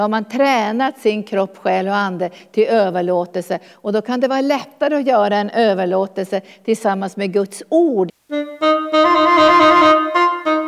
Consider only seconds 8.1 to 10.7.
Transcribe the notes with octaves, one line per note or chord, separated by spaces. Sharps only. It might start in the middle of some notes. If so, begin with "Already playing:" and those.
D4
D#4
D#4
F4
D#4
F4
D#4
F4
D#4
F4
D#4
F4
D#4